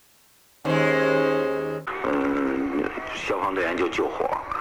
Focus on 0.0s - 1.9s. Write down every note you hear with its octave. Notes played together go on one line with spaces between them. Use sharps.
D#2 G#3 C#4 C5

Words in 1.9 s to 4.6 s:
嗯，消防队员就救火，